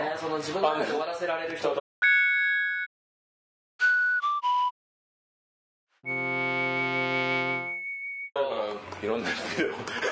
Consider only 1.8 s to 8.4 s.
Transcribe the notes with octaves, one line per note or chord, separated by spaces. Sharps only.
F#6 G#6 C#7
F#6
D6
B5
C3 F3 C#7